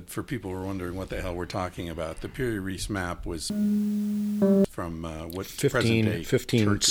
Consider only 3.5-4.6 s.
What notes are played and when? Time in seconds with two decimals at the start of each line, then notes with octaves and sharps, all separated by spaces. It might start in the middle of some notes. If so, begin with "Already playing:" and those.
Already playing: G#3
4.42 G3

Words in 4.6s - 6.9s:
from uh, what 15, present-day 15 Turkey.